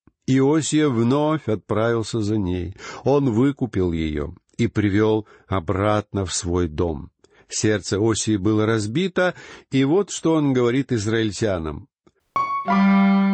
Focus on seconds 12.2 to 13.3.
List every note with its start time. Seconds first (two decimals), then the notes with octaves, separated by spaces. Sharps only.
12.36 C#6
12.68 G3 F5 B5 D6